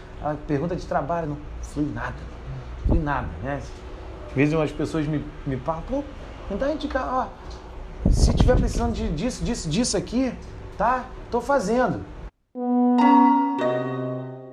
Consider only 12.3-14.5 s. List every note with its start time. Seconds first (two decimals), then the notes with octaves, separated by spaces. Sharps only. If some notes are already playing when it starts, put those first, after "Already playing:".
12.56 B3
12.98 C#4 A#5
13.58 C3 F#4 D#5